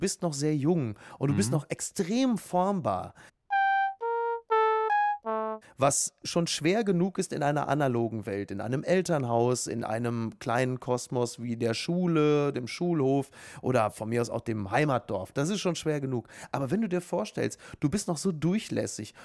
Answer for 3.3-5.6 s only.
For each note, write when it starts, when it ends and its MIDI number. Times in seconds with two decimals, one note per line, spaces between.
3.51 3.90 79
4.02 4.35 70
4.51 4.85 69
4.90 5.12 80
5.26 5.54 57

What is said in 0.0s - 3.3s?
bist noch sehr jung und du mhm. bist noch extrem formbar,